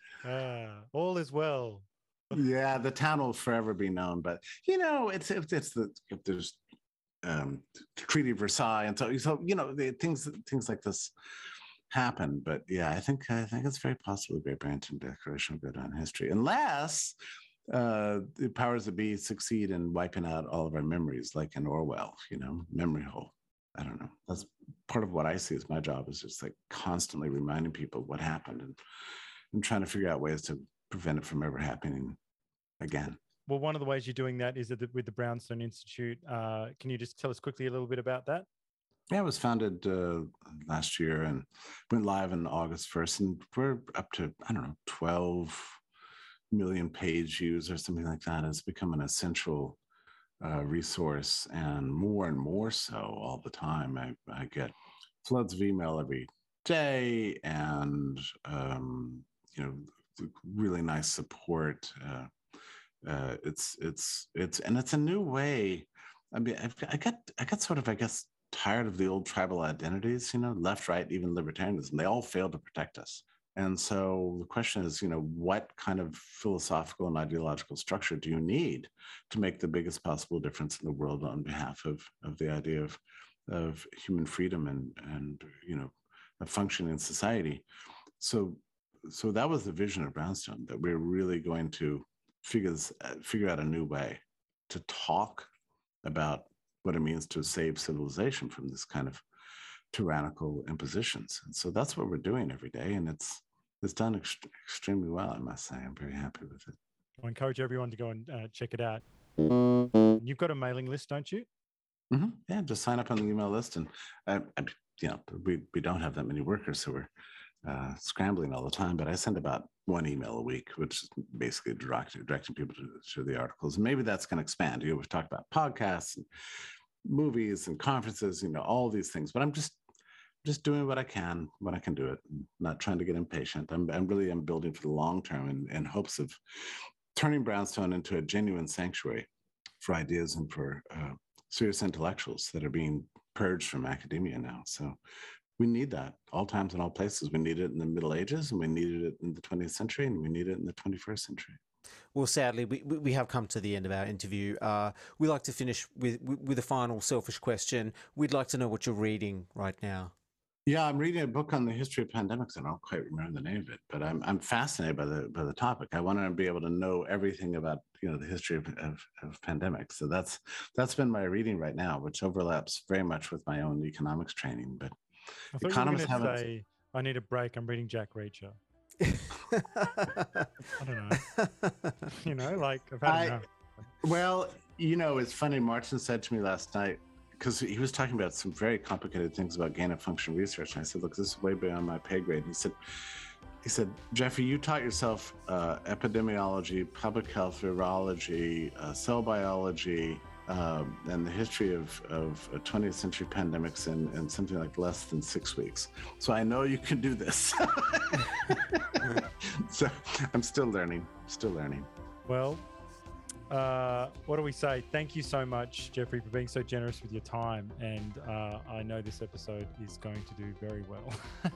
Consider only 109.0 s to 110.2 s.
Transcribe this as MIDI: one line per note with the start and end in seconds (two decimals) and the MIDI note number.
109.38 109.49 39
109.49 109.82 47
109.94 110.13 45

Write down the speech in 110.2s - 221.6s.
And you've got a mailing list, don't you? Mm-hmm. Yeah, just sign up on the email list, and uh, you know we we don't have that many workers, so we're uh, scrambling all the time, but I send about one email a week, which is basically directing, directing people to, to the articles. And maybe that's going to expand. You know, we've talked about podcasts and movies and conferences, you know, all these things, but I'm just just doing what I can when I can do it, not trying to get impatient. I'm, I'm really am building for the long term in, in hopes of turning Brownstone into a genuine sanctuary for ideas and for uh, serious intellectuals that are being purged from academia now. So we need that all times and all places. We need it in the Middle Ages, and we needed it in the 20th century, and we need it in the 21st century. Well, sadly, we, we have come to the end of our interview. Uh, we like to finish with with a final selfish question. We'd like to know what you're reading right now. Yeah, I'm reading a book on the history of pandemics. I don't quite remember the name of it, but I'm I'm fascinated by the by the topic. I want to be able to know everything about you know the history of, of, of pandemics. So that's that's been my reading right now, which overlaps very much with my own economics training. But I Economists you were going to say, I need a break. I'm reading Jack Reacher. I don't know. you know, like I've had I, Well, you know, it's funny. Martin said to me last night, because he was talking about some very complicated things about gain of function research. And I said, look, this is way beyond my pay grade. And he said, he said, Jeffrey, you taught yourself uh, epidemiology, public health, virology, uh, cell biology, um, and the history of, of 20th century pandemics in, in something like less than six weeks. So I know you can do this. so I'm still learning, still learning. Well, uh, what do we say? Thank you so much, Jeffrey, for being so generous with your time. And uh, I know this episode is going to do very well.